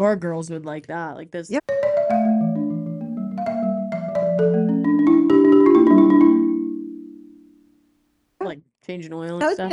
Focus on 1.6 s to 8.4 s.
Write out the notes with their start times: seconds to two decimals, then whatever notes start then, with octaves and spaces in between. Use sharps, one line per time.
1.69 C#5
1.83 D5
1.97 E5
2.10 A3 F5
2.25 A3
2.41 E3
2.56 D4
2.70 E3
2.86 E3
3.01 A#3
3.17 G3
3.31 G3
3.38 F5
3.46 A#3 E5
3.63 G3
3.78 G3
3.92 F3 E5
4.08 F3
4.15 D5
4.23 F3
4.38 F3 A4
4.54 A3
4.69 C#4
4.84 D4
4.99 D4
5.07 E4
5.14 D4
5.30 D4 G4
5.45 D4
5.52 G4
5.60 D4
5.66 F4
5.75 A#3 E4
5.87 G3 D4
5.98 E4
6.06 G3 D4
6.21 A#3 E4